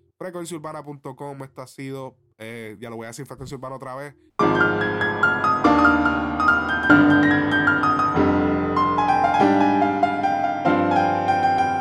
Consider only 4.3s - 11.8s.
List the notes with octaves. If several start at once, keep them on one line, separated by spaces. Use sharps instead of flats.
G#1 G#2 F3 G#3 D6
G6
F6
G#6
G#6
F6
D#6
D#2 D#3 A#3 D4 D6
D#6
F6
F6
D#6
F6
G6
G6
G#1 G2 D3 F6
G6
A#6
G#6
G6
F6
D#6
D#6
F1 F2 D3 G3
C6
G#5
G5
F5
G#5
G#2 G3 D4 G5
G#5
F5
F5
G5
F5
G2 F3 C4 F5
G#5
G5
G5
G5
G5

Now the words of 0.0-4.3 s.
Frecuenciaurbana.com. Esto ha sido, eh, ya lo voy a decir, Frecuencia Urbana otra vez.